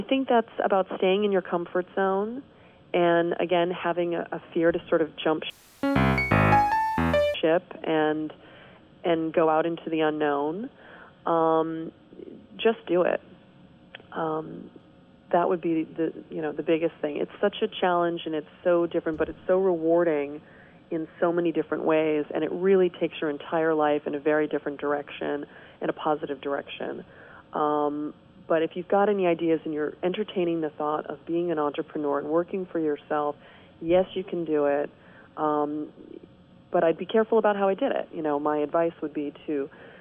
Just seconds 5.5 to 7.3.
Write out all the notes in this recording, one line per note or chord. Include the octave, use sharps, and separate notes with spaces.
C#4
C2
C#7
G#1
G#5
A5
E2
D5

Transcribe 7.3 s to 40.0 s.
ship and and go out into the unknown. Um, just do it. Um, that would be the you know the biggest thing. It's such a challenge and it's so different, but it's so rewarding in so many different ways, and it really takes your entire life in a very different direction, in a positive direction. Um, but if you've got any ideas and you're entertaining the thought of being an entrepreneur and working for yourself, yes, you can do it. Um, but I'd be careful about how I did it. You know, my advice would be to